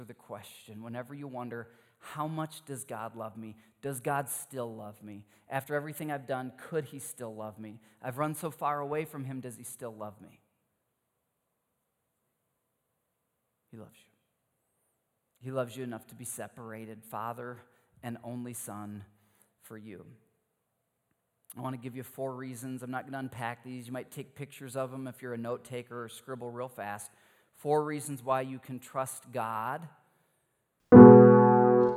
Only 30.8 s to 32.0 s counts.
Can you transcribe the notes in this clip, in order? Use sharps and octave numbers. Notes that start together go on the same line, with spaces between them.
B2 G#3 B3